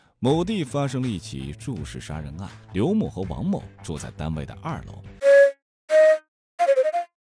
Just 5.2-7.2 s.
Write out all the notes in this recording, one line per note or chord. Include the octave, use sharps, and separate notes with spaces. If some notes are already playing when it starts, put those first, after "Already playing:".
C#5
D#5
F5
C#5
C5
D#5
F5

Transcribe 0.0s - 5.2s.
某地发生了一起注室杀人案，刘某和王某住在单位的二楼。